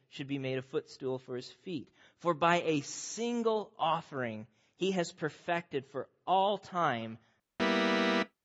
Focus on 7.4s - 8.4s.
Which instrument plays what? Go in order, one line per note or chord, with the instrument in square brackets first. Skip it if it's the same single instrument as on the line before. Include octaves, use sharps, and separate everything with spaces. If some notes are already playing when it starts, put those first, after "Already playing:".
[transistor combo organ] G3 A#3 B3 E4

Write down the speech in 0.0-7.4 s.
should be made a footstool for his feet. For by a single offering, he has perfected for all time